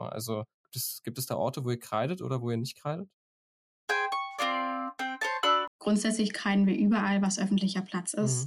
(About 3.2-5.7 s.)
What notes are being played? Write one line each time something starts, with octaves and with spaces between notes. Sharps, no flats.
G#4 C5 G5 G#5
C#6
C4 D4 F4 D5
C4 G5
C5 C#5 A5
D4 F#4 B5 E6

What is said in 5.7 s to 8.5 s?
Grundsätzlich kreiden wir überall, was öffentlicher Platz ist.